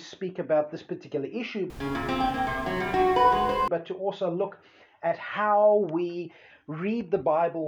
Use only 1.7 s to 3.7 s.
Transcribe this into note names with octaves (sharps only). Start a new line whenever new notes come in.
C#3
A#2
C4
G5
A#3
C3
F#3
G3
F#4
B4
G#3
C5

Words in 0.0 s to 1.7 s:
speak about this particular issue,